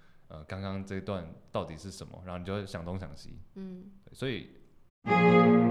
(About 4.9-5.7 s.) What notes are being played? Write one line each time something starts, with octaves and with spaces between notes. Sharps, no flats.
A#2 F3 G#4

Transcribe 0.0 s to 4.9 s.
呃刚刚这段到底是什么，然后你就会想东想西，嗯，所以。